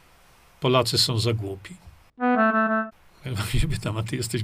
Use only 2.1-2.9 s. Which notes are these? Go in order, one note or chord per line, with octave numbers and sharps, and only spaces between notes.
B3
A3
A3
A3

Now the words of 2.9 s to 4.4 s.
Ja się pytam, a ty jesteś